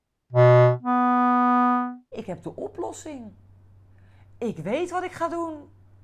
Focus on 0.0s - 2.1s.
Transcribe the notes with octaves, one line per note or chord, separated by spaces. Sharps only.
B2
B3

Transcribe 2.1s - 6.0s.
Ik heb de oplossing. Ik weet wat ik ga doen.